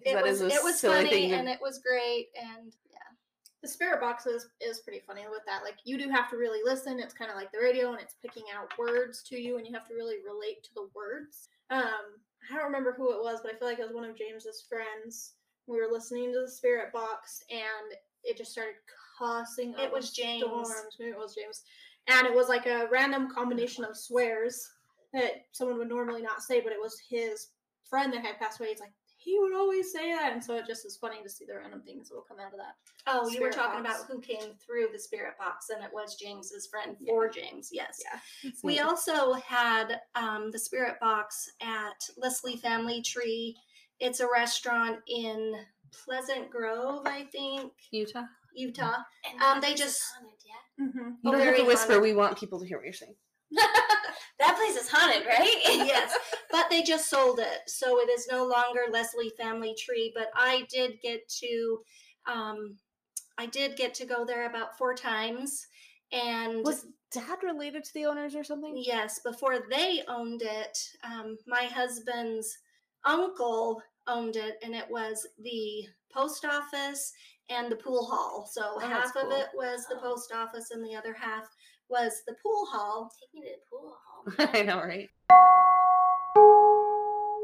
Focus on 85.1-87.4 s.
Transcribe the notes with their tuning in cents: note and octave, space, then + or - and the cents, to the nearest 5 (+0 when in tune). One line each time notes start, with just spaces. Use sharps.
F#5 -20 C#6 +0
G#4 +30 G#5 +0